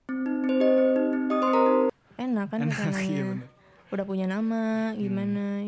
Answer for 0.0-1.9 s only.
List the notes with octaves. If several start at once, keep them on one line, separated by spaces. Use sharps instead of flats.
C4
D#4
C4
C5
G4 D#5
C4
D#4
C4
G4 D#5 D#6
C5 C6
C4
A#4 A#5
D#4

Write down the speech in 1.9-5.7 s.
Enak kan enak, iya bener. udah punya nama gimana hmm.